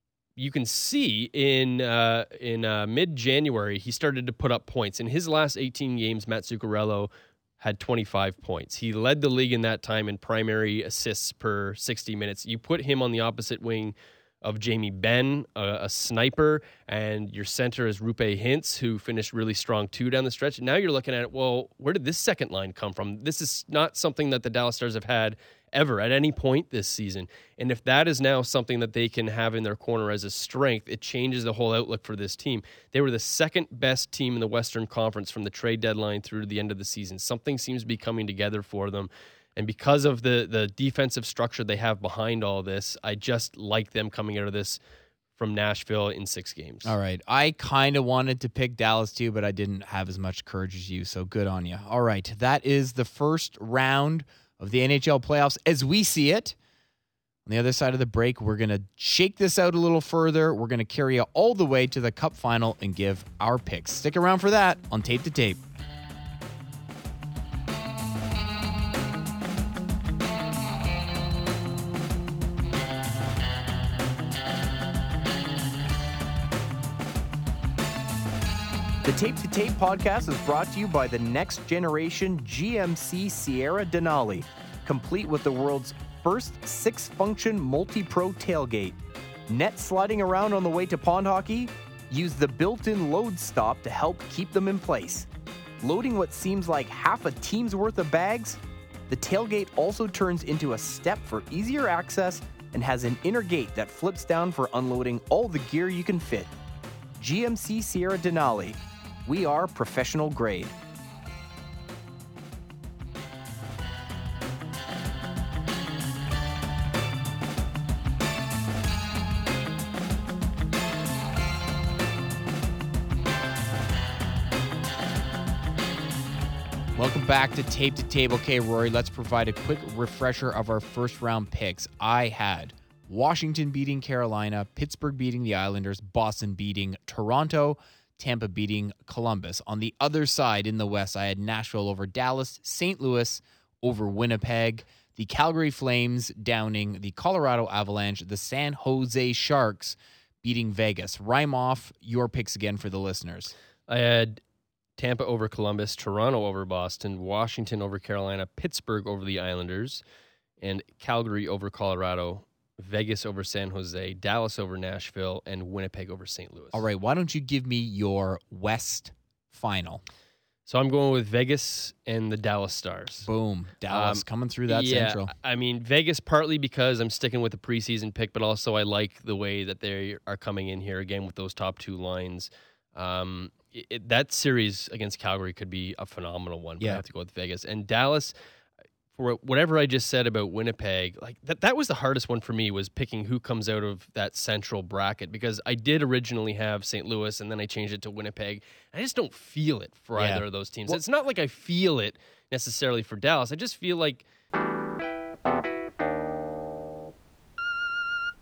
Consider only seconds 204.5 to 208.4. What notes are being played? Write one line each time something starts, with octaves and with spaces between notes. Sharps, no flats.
E3 G3 A3 B3 D4 F#4
E4 B4 G5
E2 C3 B3 F#4 A4
E4 F#4 B4
D#2 D4 D#4
F6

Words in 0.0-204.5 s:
You can see in uh, in uh, mid January he started to put up points. In his last 18 games, Matt Zuccarello had 25 points. He led the league in that time in primary assists per 60 minutes. You put him on the opposite wing of Jamie Benn, a, a sniper, and your center is Roope Hintz, who finished really strong too down the stretch. Now you're looking at it, well, where did this second line come from? This is not something that the Dallas Stars have had ever at any point this season. And if that is now something that they can have in their corner as a strength, it changes the whole outlook for this team. They were the second best team in the Western Conference from the trade deadline through to the end of the season. Something seems to be coming together for them. And because of the the defensive structure they have behind all this, I just like them coming out of this from Nashville in six games. All right. I kind of wanted to pick Dallas too, but I didn't have as much courage as you. So good on you. All right. That is the first round of the NHL playoffs as we see it. On the other side of the break, we're going to shake this out a little further. We're going to carry you all the way to the cup final and give our picks. Stick around for that on Tape to Tape. Tape to Tape podcast is brought to you by the next generation GMC Sierra Denali, complete with the world's first six function multi pro tailgate. Net sliding around on the way to pond hockey? Use the built in load stop to help keep them in place. Loading what seems like half a team's worth of bags? The tailgate also turns into a step for easier access and has an inner gate that flips down for unloading all the gear you can fit. GMC Sierra Denali. We are professional grade. Welcome back to Tape to Tape. Okay, Rory, let's provide a quick refresher of our first round picks. I had Washington beating Carolina, Pittsburgh beating the Islanders, Boston beating Toronto, Tampa beating Columbus. On the other side in the West, I had Nashville over Dallas, St. Louis over Winnipeg, the Calgary Flames downing the Colorado Avalanche, the San Jose Sharks beating Vegas. Rhyme off your picks again for the listeners. I had Tampa over Columbus, Toronto over Boston, Washington over Carolina, Pittsburgh over the Islanders, and Calgary over Colorado, Vegas over San Jose, Dallas over Nashville, and Winnipeg over St. Louis. All right, why don't you give me your West final? So I'm going with Vegas and the Dallas Stars. Boom. Dallas Um, coming through that yeah, central. I mean Vegas partly because I'm sticking with the preseason pick, but also I like the way that they are coming in here again with those top two lines. Um, it, that series against Calgary could be a phenomenal one. But Yeah. I have to go with Vegas and Dallas. For whatever I just said about Winnipeg, like that, that was the hardest one for me was picking who comes out of that central bracket because I did originally have St. Louis and then I changed it to Winnipeg. I just don't feel it for Yeah. either of those teams. it's not like I feel it necessarily for Dallas. I just feel like